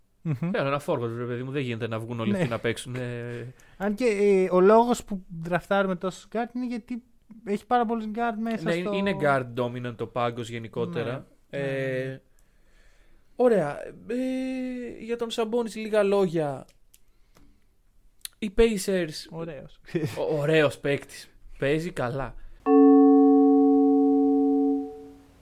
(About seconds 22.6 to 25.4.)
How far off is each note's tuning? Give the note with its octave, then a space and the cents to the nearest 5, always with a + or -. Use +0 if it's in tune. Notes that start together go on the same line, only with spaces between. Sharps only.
C#4 +0 A4 +0 F#5 +15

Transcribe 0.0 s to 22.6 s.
Μμμ. Θέλω ένα forward, ρε παιδί μου. Δεν γίνεται να βγουν όλοι Ναι. αυτοί να παίξουν. Ε, Αν και ε, ο λόγος που δραφτάρουμε τόσο guard είναι γιατί έχει πάρα πολλούς guard μέσα ναι, στο... είναι guard dominant το πάγκος γενικότερα. Ναι. Ε, Ναι. Ωραία. Ε, για τον Σαμπόνι λίγα λόγια. Οι Pacers. Ωραίος. Ωραίος παίκτης. Παίζει καλά.